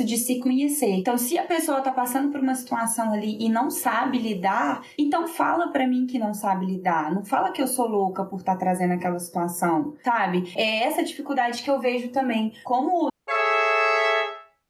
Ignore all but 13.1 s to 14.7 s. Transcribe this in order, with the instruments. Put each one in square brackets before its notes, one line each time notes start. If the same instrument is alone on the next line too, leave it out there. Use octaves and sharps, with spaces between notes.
[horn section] G#4 A4 C#5 E5